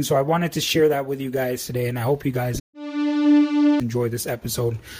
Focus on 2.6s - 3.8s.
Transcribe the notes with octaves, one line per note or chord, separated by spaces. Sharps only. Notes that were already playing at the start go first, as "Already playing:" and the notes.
D4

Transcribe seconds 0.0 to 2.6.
So I wanted to share that with you guys today, and I hope you guys